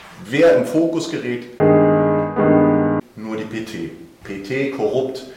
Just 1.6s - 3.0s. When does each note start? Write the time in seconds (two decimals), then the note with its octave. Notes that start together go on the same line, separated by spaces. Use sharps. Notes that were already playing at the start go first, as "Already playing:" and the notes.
Already playing: G2 D#3 G#3 B3 G#4
2.36 G2 D#3 G#3 B3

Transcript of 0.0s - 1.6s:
wer im Fokus gerät?